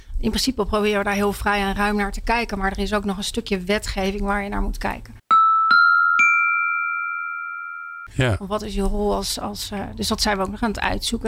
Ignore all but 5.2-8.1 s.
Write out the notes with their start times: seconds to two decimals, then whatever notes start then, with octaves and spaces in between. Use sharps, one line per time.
5.31 E6
5.71 F6
6.19 D7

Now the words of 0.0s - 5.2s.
In principe proberen we daar heel vrij en ruim naar te kijken. Maar er is ook nog een stukje wetgeving waar je naar moet kijken.